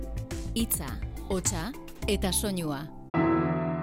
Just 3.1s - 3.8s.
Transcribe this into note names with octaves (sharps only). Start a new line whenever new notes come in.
E2 D3 F#3 E4 E5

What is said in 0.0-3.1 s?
Hitza, hotsa eta soinua.